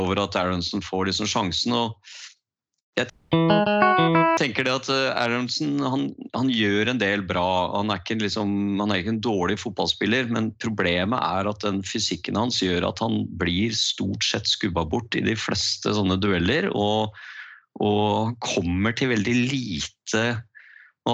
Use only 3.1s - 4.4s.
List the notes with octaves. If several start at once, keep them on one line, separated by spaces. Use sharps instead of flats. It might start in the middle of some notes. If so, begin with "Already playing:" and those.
E3
G#3
G#3
F#4
E3
E4